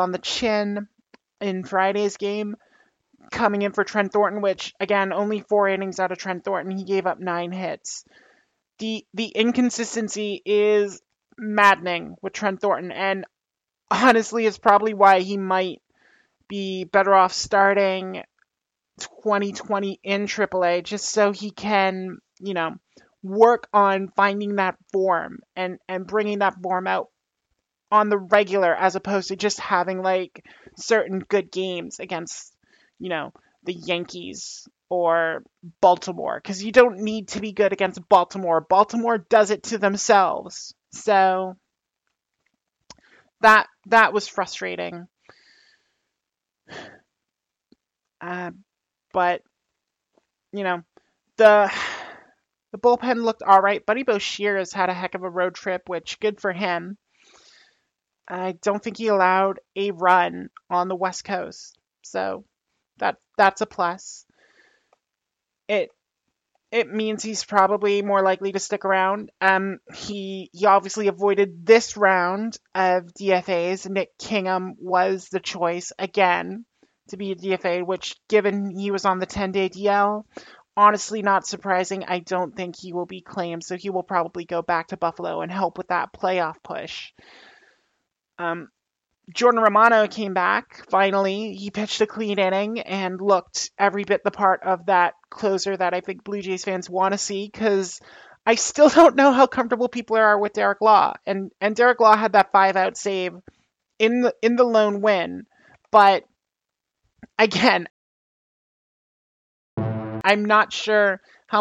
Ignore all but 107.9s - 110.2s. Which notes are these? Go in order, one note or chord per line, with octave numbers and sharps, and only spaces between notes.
A2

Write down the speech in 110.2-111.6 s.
I'm not sure how